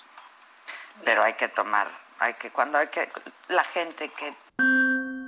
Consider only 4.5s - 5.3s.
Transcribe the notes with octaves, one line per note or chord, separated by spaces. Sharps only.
C4 G6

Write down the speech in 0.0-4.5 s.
Pero hay que tomar, hay que, cuando hay que, la gente que